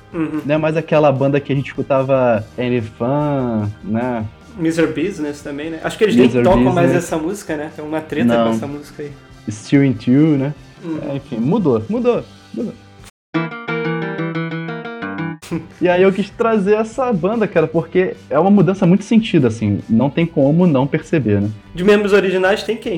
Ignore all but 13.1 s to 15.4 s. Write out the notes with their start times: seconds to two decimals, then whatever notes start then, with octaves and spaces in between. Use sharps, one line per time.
13.34 E3 A#3 E4
13.51 A#3
13.68 E3 A#3 A#4
13.85 E3
14.02 G3
14.18 E3
14.35 E3
14.51 E3
14.68 A#3
14.85 A#3
15.02 G2
15.18 E3